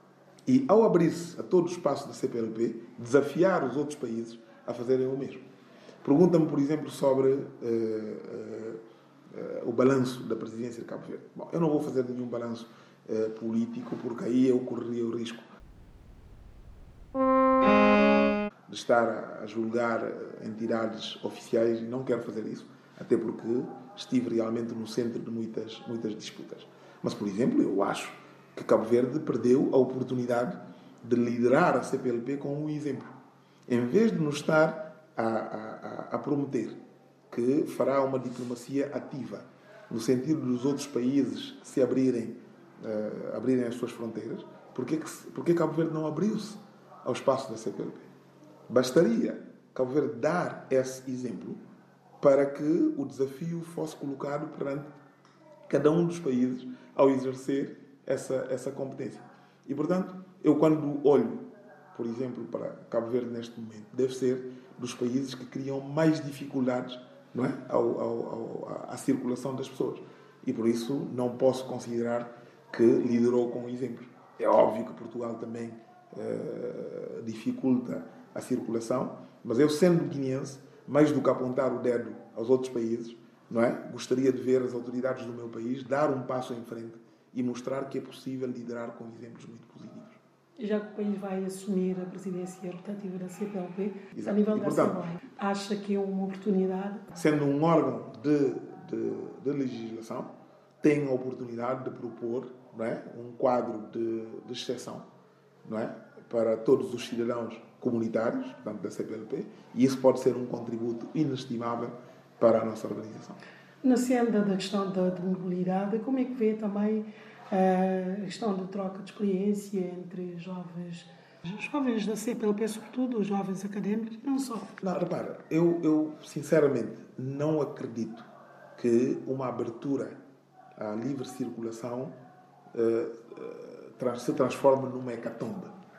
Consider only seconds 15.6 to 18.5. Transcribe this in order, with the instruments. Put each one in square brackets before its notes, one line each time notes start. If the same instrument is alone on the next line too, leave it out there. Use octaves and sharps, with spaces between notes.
[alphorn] C4
[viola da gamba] G#3
[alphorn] C#4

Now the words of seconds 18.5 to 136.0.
de estar a julgar entidades oficiais e não quero fazer isso, até porque estive realmente no centro de muitas, muitas disputas. Mas, por exemplo, eu acho que Cabo Verde perdeu a oportunidade de liderar a CPLP com um exemplo. Em vez de nos estar a, a, a prometer que fará uma diplomacia ativa, no sentido dos outros países se abrirem, uh, abrirem as suas fronteiras, porquê, que, porquê Cabo Verde não abriu-se ao espaço da CPLP? Bastaria Cabo Verde dar esse exemplo para que o desafio fosse colocado perante cada um dos países ao exercer essa, essa competência. E, portanto, eu quando olho, por exemplo, para Cabo Verde neste momento, deve ser dos países que criam mais dificuldades não é? ao, ao, ao, à circulação das pessoas. E por isso não posso considerar que liderou com exemplo. É óbvio que Portugal também uh, dificulta a circulação, mas eu, sendo guineense, mais do que apontar o dedo aos outros países, não é? gostaria de ver as autoridades do meu país dar um passo em frente e mostrar que é possível liderar com exemplos muito positivos. Já que o país vai assumir a presidência rotativa da CPLP, Exato. a nível e, da Assembleia, acha que é uma oportunidade? Sendo um órgão de, de, de legislação, tem a oportunidade de propor não é, um quadro de, de exceção não é, para todos os cidadãos comunitários, portanto, da CPLP, e isso pode ser um contributo inestimável para a nossa organização. Na senda da questão da de mobilidade, como é que vê também a questão de troca de experiência entre jovens, jovens da CPLP, sobretudo, os jovens académicos, não só? Não, repara, eu, eu sinceramente não acredito que uma abertura à livre circulação uh, se transforme numa hecatombe.